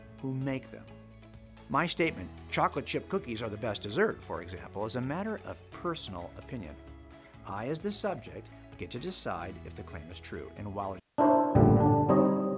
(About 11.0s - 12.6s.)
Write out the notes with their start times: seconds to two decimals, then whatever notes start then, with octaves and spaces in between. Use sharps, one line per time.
11.18 D4 E4 A#4 C5 C#5
11.55 A1 G2 A#2 D3 G3
11.76 D3 D4
12.09 G3 C4 D#4 C#5 D#5